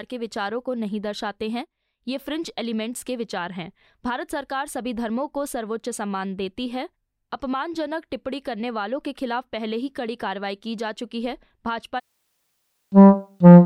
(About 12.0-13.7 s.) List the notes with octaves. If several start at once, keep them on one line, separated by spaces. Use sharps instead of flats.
G3
F3